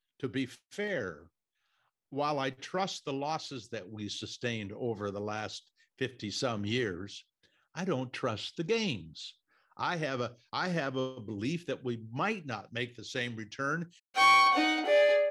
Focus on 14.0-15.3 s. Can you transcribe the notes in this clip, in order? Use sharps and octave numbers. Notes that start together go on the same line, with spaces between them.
G5 C#6
D#4 F#5
G#4 D5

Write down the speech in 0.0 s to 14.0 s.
to be fair, while I trust the losses that we sustained over the last 50 some years, I don't trust the gains. I have a I have a belief that we might not make the same return.